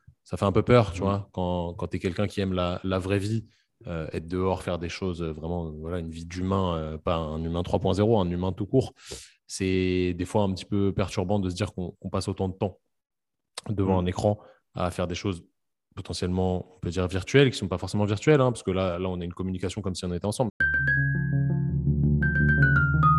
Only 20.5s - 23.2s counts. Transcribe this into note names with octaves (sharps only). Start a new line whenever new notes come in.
D2 G6
G6
C#3
G#6
C#3
F3
C#3
F3
D2
D2
D2
F3 G6
D2 G6
G6
C#3 F#6
D#2 F6
D#3
D#6